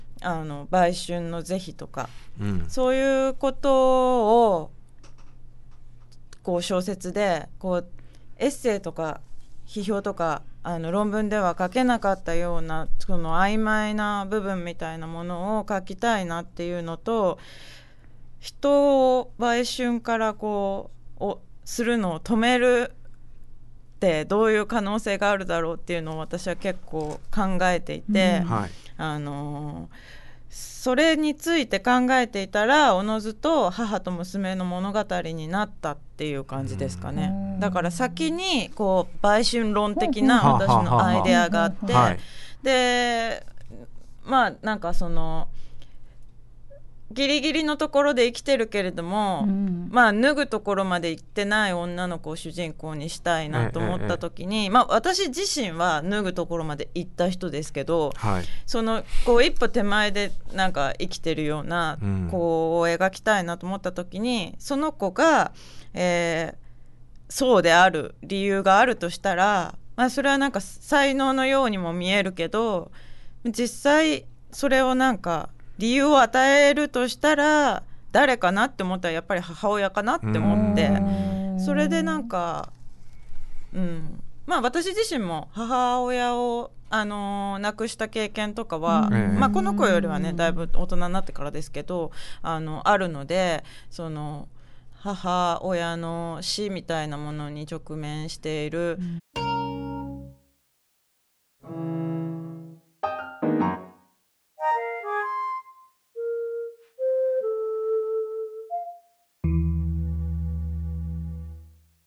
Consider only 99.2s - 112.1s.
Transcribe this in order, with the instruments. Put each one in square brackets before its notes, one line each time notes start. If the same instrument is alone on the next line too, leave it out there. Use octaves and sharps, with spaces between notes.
[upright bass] C2 [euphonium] C#4 [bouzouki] A#4
[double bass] C#3 E3
[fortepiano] D#5 G5 A5 D#6
F6
D#3 G#3 A#3 B3 D4 D#4
F#2 G#5 A#5 C#6
[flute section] D#5 G5 A#5
A#4 F5
G#4 D6
C6
[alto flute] A#4
C5
A4
F5
[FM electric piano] D#2 E3